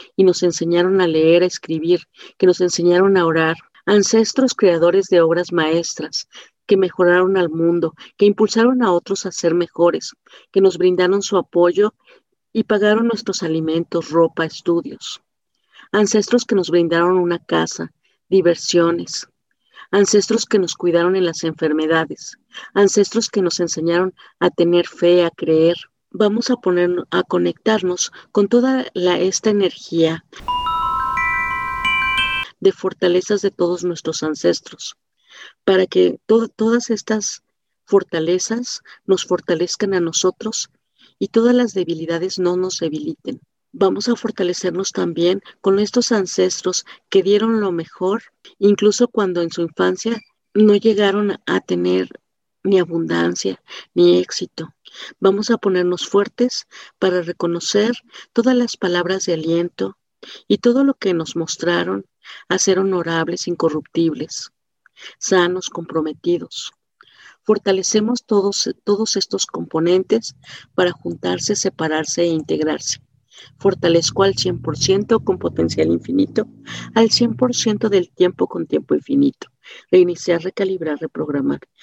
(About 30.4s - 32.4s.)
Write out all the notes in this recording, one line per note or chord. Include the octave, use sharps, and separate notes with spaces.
B5
E6
C6
G6
C6 B6 D7
G6
C6
G6
C6 D7 F#7
G6
G6 E7 G7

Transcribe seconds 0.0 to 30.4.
y nos enseñaron a leer, a escribir, que nos enseñaron a orar, ancestros creadores de obras maestras que mejoraron al mundo, que impulsaron a otros a ser mejores, que nos brindaron su apoyo y pagaron nuestros alimentos, ropa, estudios. Ancestros que nos brindaron una casa, diversiones. ancestros que nos cuidaron en las enfermedades, ancestros que nos enseñaron a tener fe, a creer. Vamos a poner a conectarnos con toda esta energía